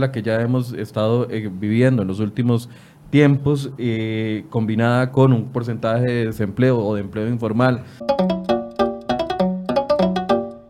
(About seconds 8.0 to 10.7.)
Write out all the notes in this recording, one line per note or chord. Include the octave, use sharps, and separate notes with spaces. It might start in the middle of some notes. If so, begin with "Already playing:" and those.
Already playing: A#2
C#4
F#3
E4
A#2 F#4
A#2 G4
B2 F#4
E4
F#4
F#3
B2
C#4
D4
F#3 E4
F#4
A#2 G4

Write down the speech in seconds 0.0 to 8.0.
la que ya hemos estado eh, viviendo en los últimos tiempos, eh, combinada con un porcentaje de desempleo o de empleo informal